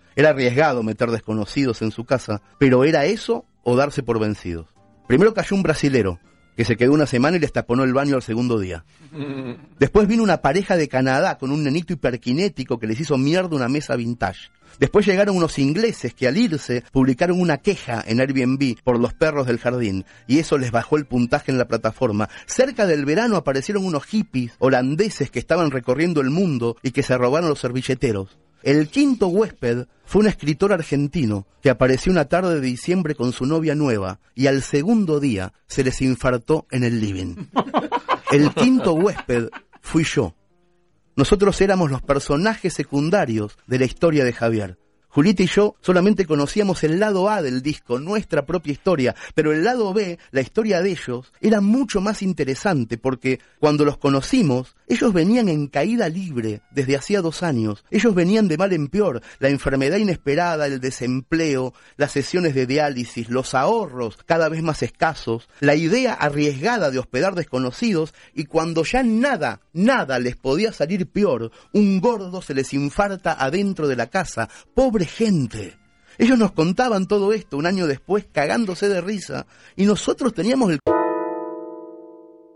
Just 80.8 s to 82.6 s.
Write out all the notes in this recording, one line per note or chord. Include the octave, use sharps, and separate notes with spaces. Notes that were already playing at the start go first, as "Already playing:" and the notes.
E4 F4 A4 B4 D#5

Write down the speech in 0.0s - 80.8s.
Era arriesgado meter desconocidos en su casa, pero era eso o darse por vencidos. Primero cayó un brasilero, que se quedó una semana y le taponó el baño al segundo día. Después vino una pareja de Canadá con un nenito hiperkinético que les hizo mierda una mesa vintage. Después llegaron unos ingleses que al irse publicaron una queja en Airbnb por los perros del jardín y eso les bajó el puntaje en la plataforma. Cerca del verano aparecieron unos hippies holandeses que estaban recorriendo el mundo y que se robaron los servilleteros. El quinto huésped fue un escritor argentino que apareció una tarde de diciembre con su novia nueva y al segundo día se les infartó en el living. El quinto huésped fui yo. Nosotros éramos los personajes secundarios de la historia de Javier. Julieta y yo solamente conocíamos el lado A del disco, nuestra propia historia, pero el lado B, la historia de ellos, era mucho más interesante porque cuando los conocimos, ellos venían en caída libre desde hacía dos años. Ellos venían de mal en peor, la enfermedad inesperada, el desempleo, las sesiones de diálisis, los ahorros cada vez más escasos, la idea arriesgada de hospedar desconocidos y cuando ya nada, nada les podía salir peor, un gordo se les infarta adentro de la casa, pobre gente. Ellos nos contaban todo esto un año después cagándose de risa y nosotros teníamos el